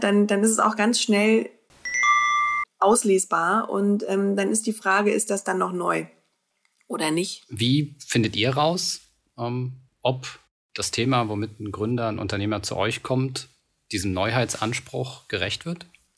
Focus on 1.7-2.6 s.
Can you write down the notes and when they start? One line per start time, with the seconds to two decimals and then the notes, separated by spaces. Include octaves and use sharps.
1.85 B6
1.94 C7
2.03 D6